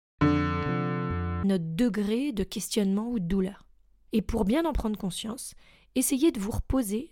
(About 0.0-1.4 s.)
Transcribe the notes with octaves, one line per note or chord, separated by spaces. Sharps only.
F2 D3
C3 F3
F2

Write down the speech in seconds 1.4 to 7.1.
notre degré de questionnement ou de douleur. Et pour bien en prendre conscience, essayez de vous reposer